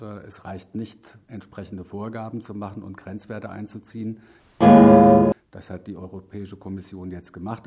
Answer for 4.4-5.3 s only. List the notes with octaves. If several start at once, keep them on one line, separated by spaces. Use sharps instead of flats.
D#2 A2 G#3 F4 B4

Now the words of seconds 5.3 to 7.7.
Das hat die Europäische Kommission jetzt gemacht.